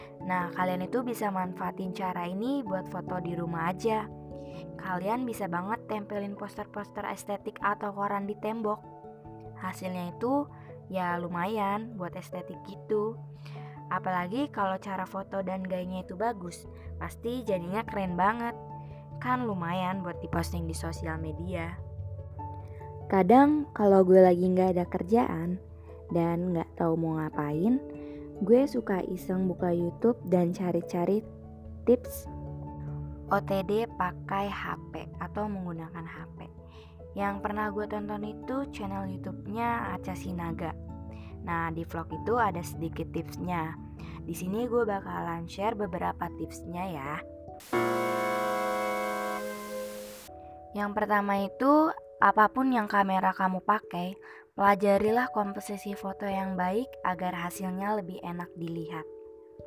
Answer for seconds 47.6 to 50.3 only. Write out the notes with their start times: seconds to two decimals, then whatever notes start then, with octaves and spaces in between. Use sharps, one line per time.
47.73 A#2 G#3 E4 C5 F#5 C#6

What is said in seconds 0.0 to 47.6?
Nah, kalian itu bisa manfaatin cara ini buat foto di rumah aja. Kalian bisa banget tempelin poster-poster estetik atau koran di tembok. Hasilnya itu ya lumayan buat estetik gitu. Apalagi kalau cara foto dan gayanya itu bagus, pasti jadinya keren banget. Kan lumayan buat diposting di sosial media. Kadang kalau gue lagi nggak ada kerjaan dan nggak tahu mau ngapain, Gue suka iseng buka YouTube dan cari-cari tips OTD pakai HP atau menggunakan HP. Yang pernah gue tonton itu channel YouTube-nya Aca Sinaga. Nah, di vlog itu ada sedikit tipsnya. Di sini gue bakalan share beberapa tipsnya ya.